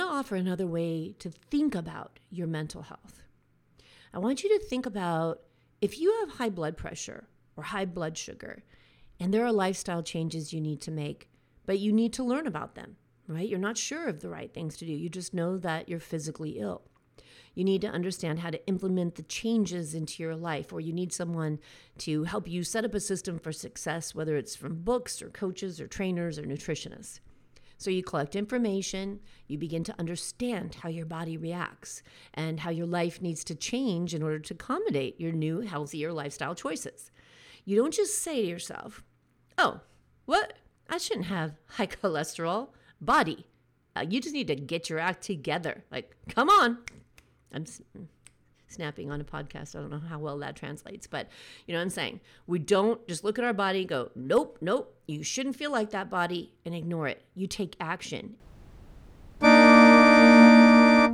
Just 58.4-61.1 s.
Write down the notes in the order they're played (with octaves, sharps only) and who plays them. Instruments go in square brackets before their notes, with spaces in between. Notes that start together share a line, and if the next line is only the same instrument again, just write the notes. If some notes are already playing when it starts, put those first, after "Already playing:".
[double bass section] A#3 [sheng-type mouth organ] D4 D#4 D6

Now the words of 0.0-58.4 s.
offer another way to think about your mental health. I want you to think about if you have high blood pressure or high blood sugar, and there are lifestyle changes you need to make, but you need to learn about them, right? You're not sure of the right things to do. You just know that you're physically ill. You need to understand how to implement the changes into your life, or you need someone to help you set up a system for success, whether it's from books or coaches or trainers or nutritionists. So you collect information, you begin to understand how your body reacts and how your life needs to change in order to accommodate your new, healthier lifestyle choices. You don't just say to yourself, oh, what? I shouldn't have high cholesterol. Body, uh, you just need to get your act together. Like, come on, I'm snapping on a podcast. I don't know how well that translates, but you know what I'm saying? We don't just look at our body and go, nope, nope, you shouldn't feel like that body and ignore it. You take action